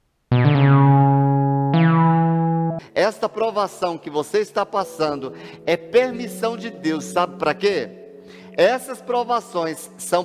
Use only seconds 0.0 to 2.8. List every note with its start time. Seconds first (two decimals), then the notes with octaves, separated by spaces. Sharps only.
0.31 B2
0.45 D3
0.55 C#3
1.74 E3